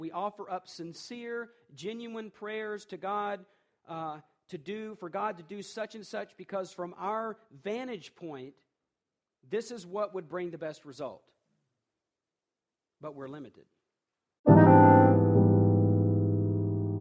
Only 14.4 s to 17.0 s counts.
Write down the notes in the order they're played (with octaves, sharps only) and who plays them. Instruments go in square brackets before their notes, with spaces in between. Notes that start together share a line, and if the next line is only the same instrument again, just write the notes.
[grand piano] G#2 E3 G3 B3 [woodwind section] D4
[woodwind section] D#4
C4 D4
[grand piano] G#2 E3 G3 B3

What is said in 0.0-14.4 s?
We offer up sincere, genuine prayers to God uh, to do, for God to do such and such, because from our vantage point, this is what would bring the best result. But we're limited.